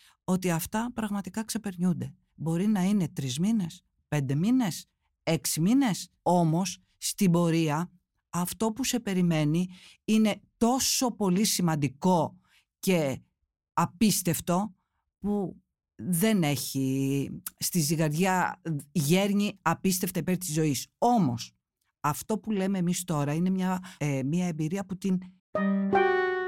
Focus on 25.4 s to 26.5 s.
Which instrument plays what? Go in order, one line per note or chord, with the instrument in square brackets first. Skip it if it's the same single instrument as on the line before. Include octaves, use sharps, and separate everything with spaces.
[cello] G3 [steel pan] D#5
[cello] F#4 [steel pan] G4 G5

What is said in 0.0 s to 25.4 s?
ότι αυτά πραγματικά ξεπερνιούνται. Μπορεί να είναι τρεις μήνες, πέντε μήνες, έξι μήνες, όμως στην πορεία αυτό που σε περιμένει είναι τόσο πολύ σημαντικό και απίστευτο που δεν έχει στη ζυγαριά γέρνει απίστευτα υπέρ της ζωής. Όμως αυτό που λέμε εμείς τώρα είναι μια, ε, μια εμπειρία που την